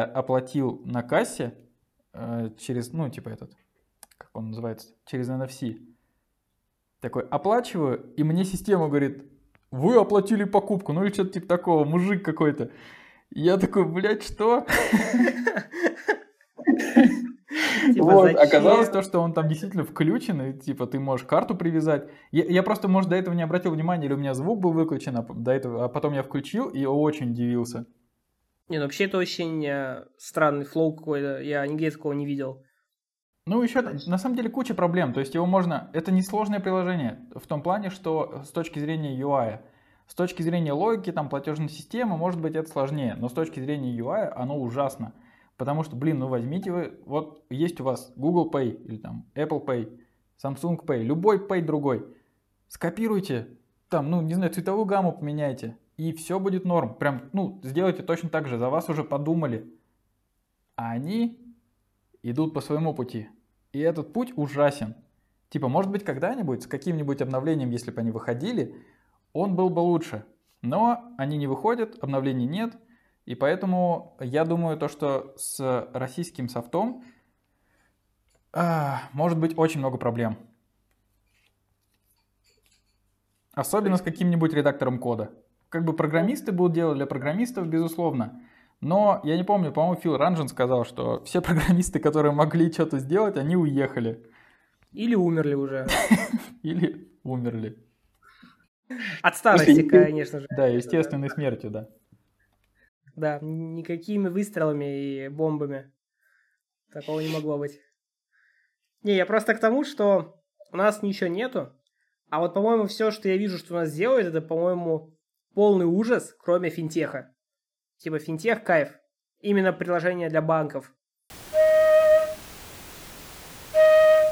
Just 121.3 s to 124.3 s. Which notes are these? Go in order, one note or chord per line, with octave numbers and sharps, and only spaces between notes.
D#5
D#5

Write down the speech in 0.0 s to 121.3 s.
оплатил на кассе э, через, ну, типа этот, как он называется, через NFC. Такой, оплачиваю, и мне система говорит, вы оплатили покупку, ну или что-то типа такого, мужик какой-то. Я такой, блядь, что? Типа, Вот, зачем? оказалось то, что он там действительно включен, и типа ты можешь карту привязать. Я, я просто, может, до этого не обратил внимания, или у меня звук был выключен, а, до этого, а потом я включил и очень удивился. Не, ну вообще это очень э, странный флоу какой-то. Я нигде такого не видел. Ну, еще на самом деле куча проблем. То есть его можно... Это не сложное приложение в том плане, что с точки зрения UI, с точки зрения логики, там, платежной системы, может быть, это сложнее. Но с точки зрения UI оно ужасно. Потому что, блин, ну возьмите вы... Вот есть у вас Google Pay или там Apple Pay, Samsung Pay, любой Pay другой. Скопируйте, там, ну, не знаю, цветовую гамму поменяйте, и все будет норм. Прям, ну, сделайте точно так же, за вас уже подумали. А они идут по своему пути. И этот путь ужасен. Типа, может быть, когда-нибудь с каким-нибудь обновлением, если бы они выходили, он был бы лучше. Но они не выходят, обновлений нет. И поэтому я думаю, то, что с российским софтом а, может быть очень много проблем. Особенно с каким-нибудь редактором кода. Как бы программисты будут делать для программистов, безусловно. Но я не помню, по-моему, Фил Ранжен сказал, что все программисты, которые могли что-то сделать, они уехали. Или умерли уже. Или умерли. От старости, конечно же. Да, естественной смертью, да. Да, никакими выстрелами и бомбами. Такого не могло быть. Не, я просто к тому, что у нас ничего нету. А вот, по-моему, все, что я вижу, что у нас делают, это, по-моему, полный ужас, кроме финтеха. Типа финтех кайф. Именно приложения для банков.